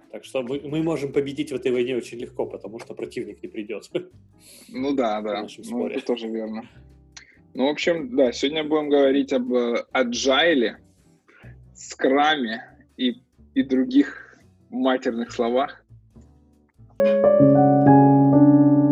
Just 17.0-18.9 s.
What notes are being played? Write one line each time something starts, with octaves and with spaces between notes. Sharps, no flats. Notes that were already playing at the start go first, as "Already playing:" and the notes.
Already playing: G#3 C#5
D5
C#3
F#5
C#3 G#5
D4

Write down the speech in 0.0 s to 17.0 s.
Так что мы, мы можем победить в этой войне очень легко, потому что противник не придет. Ну да, да, ну, это тоже верно. Ну, в общем, да, сегодня будем говорить об э, agile, скраме и, и других матерных словах.